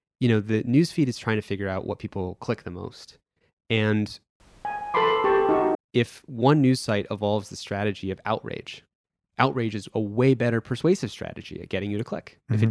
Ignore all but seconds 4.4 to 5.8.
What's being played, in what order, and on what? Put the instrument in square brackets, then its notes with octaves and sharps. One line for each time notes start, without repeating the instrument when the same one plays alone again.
[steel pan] G#5
A4 B4 A5 B5 C6 D6
G4 A4 A5 C#6
D#4 F#4 C#6